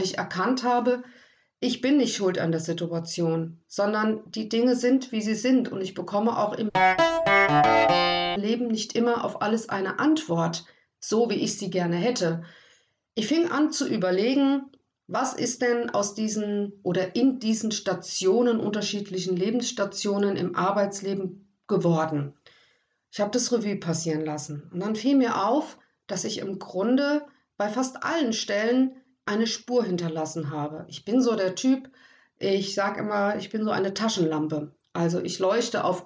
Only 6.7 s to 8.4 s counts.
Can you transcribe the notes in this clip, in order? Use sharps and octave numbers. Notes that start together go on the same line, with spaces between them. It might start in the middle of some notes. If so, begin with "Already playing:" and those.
F#3
E4
G3
D3
A2
F3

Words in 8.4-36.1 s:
Leben nicht immer auf alles eine Antwort, so wie ich sie gerne hätte. Ich fing an zu überlegen, was ist denn aus diesen oder in diesen Stationen, unterschiedlichen Lebensstationen im Arbeitsleben geworden? Ich habe das Revue passieren lassen und dann fiel mir auf, dass ich im Grunde bei fast allen Stellen eine Spur hinterlassen habe. Ich bin so der Typ, ich sage immer, ich bin so eine Taschenlampe. Also ich leuchte auf